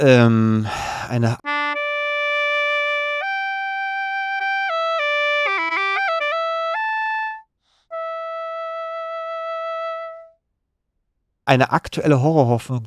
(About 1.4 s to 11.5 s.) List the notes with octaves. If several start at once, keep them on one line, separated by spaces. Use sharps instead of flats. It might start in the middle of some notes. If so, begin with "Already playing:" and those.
D4
D5
G5
G5
E5
D5
G4
E4
E4
G4
G5
E5
D5
E5
A5
E5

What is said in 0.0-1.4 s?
ähm, eine,